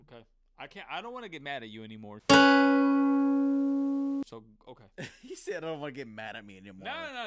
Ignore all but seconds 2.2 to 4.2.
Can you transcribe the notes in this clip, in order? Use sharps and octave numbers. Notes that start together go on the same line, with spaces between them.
C#4 B4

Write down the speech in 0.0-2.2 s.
Okay. I can't. I don't want to get mad at you anymore.